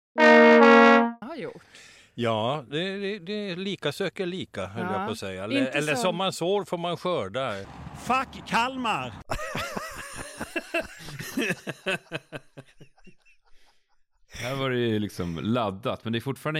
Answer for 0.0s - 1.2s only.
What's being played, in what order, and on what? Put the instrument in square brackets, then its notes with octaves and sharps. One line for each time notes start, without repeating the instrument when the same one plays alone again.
[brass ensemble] A#3 [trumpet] D#4
[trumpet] C#4